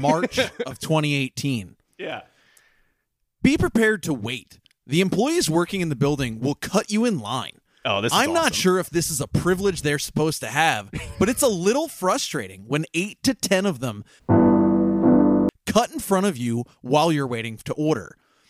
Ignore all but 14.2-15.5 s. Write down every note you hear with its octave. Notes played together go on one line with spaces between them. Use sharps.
G1 G2 E3 B3
G1 G2 E3 B3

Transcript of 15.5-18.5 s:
cut in front of you while you're waiting to order.